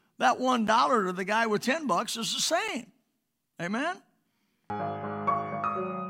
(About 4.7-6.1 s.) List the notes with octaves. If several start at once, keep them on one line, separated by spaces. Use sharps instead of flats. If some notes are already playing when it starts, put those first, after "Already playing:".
Already playing: G#2 G#5
G#1
G#2
G#1 C#6
G#1
D#6
F#3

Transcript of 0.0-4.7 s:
that one dollar to the guy with 10 bucks is the same. Amen?